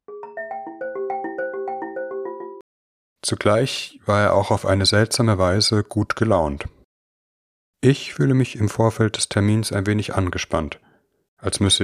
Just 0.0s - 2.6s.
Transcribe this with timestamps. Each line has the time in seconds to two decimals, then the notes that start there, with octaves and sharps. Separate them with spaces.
0.08 G#4
0.23 A#5
0.37 E5
0.51 G5
0.67 E4
0.81 C5
0.95 G4
1.10 G5
1.24 E4
1.38 C5
1.54 G4
1.68 G5
1.82 E4
1.96 C5
2.11 G4
2.25 F4
2.40 F4